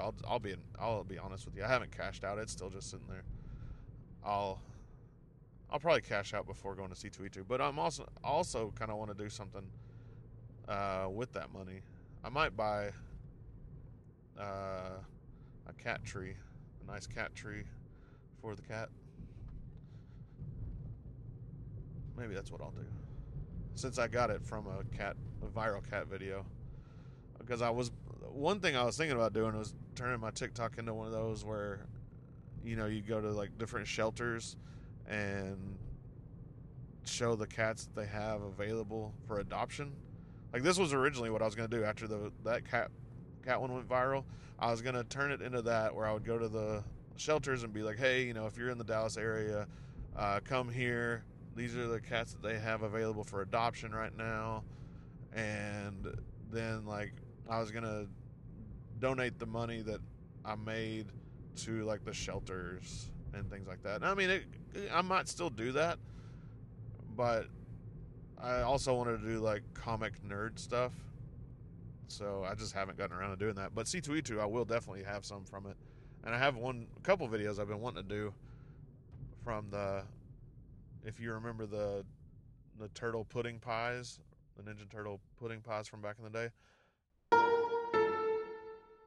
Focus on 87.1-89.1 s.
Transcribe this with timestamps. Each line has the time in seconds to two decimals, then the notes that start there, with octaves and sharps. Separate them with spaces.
87.32 A#4
87.94 A4